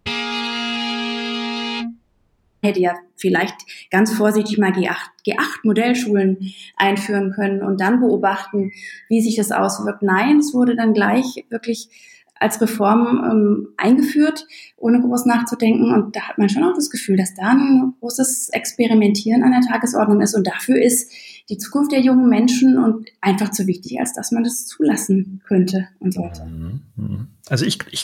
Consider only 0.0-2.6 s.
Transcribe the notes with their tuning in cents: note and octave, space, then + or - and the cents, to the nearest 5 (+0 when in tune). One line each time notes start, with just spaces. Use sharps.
A#3 +15 G#4 +0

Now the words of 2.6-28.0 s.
hätte ja vielleicht ganz vorsichtig mal G8, G8-Modellschulen einführen können und dann beobachten, wie sich das auswirkt. Nein, es wurde dann gleich wirklich als Reform ähm, eingeführt, ohne groß nachzudenken. Und da hat man schon auch das Gefühl, dass da ein großes Experimentieren an der Tagesordnung ist. Und dafür ist die Zukunft der jungen Menschen und einfach zu wichtig, als dass man das zulassen könnte und sollte. Mhm, mhm. Also ich, ich